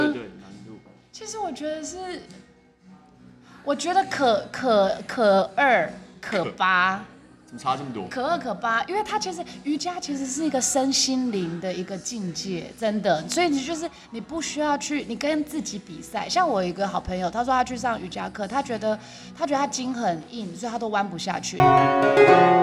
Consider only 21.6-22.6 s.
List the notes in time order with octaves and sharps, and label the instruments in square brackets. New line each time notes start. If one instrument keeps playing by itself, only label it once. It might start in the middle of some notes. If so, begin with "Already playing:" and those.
Already playing: [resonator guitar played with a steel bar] C#3 F#4
C#4
G#3
G#4
F3 F#4